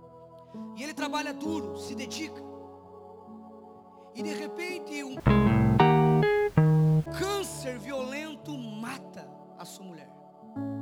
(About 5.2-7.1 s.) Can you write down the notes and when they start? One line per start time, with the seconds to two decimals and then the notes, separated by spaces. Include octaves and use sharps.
5.27 C2 G#3
5.47 C2 A2
5.80 D#3 A#3 G4 F#5 A#5
6.23 G#4
6.57 D#3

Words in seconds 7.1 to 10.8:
câncer violento mata a sua mulher.